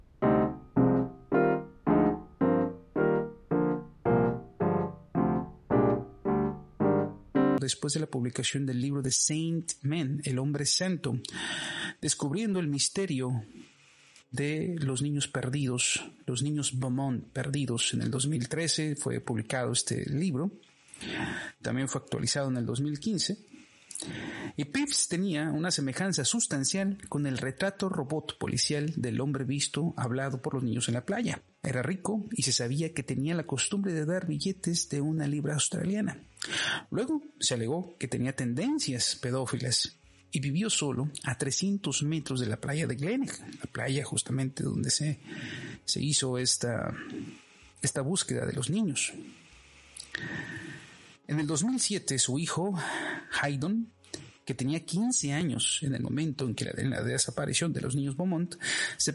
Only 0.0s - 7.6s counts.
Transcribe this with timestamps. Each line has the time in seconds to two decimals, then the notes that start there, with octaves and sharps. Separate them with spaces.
0.22 D2 C3 G3 C4 D#4
0.76 C2 C3 F3 G#3 C4
1.32 D#3 G3 C4 F4 A#4
1.87 D2 D3 F3 G#3 D#4
2.41 G2 F3 C4 F4 A#4
2.96 D#3 G3 A#3 F4 A#4
3.51 D3 F3 A#3
4.05 C2 A#2 F3 A#3
4.60 G2 D3 F3 G#3
5.15 D2 C3 F3
5.70 C2 A#2 G#3 D4 G4
6.25 D2 D3 G3
6.80 G#2 D#3 G3 D4
7.35 D3 G3 C4